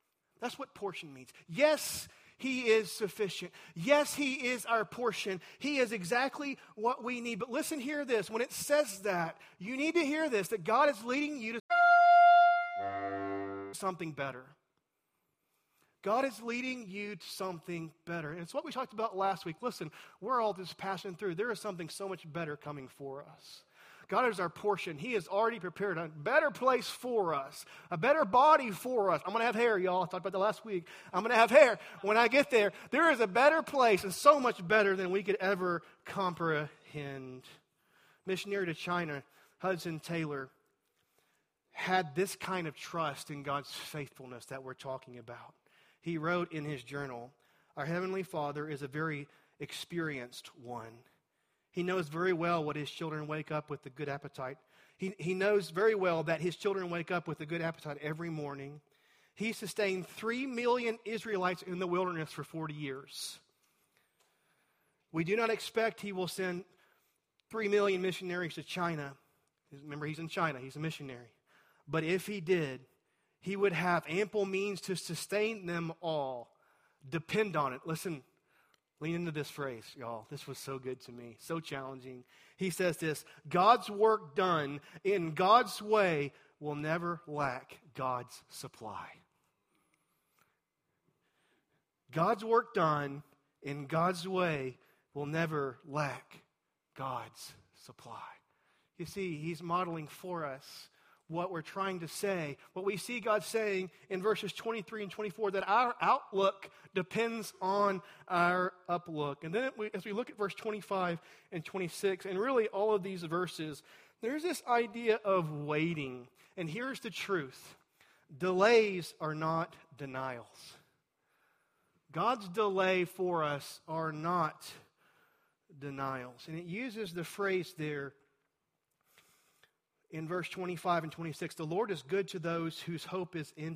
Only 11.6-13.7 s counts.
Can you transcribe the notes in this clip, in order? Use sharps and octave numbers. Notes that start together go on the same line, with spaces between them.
F5
G2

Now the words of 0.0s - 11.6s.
That's what portion means. Yes, He is sufficient. Yes, He is our portion. He is exactly what we need. But listen, hear this. When it says that, you need to hear this that God is leading you to